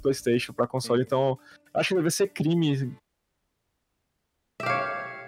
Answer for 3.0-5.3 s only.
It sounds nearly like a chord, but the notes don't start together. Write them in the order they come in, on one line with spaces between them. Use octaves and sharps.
E5 G4 F5 C#5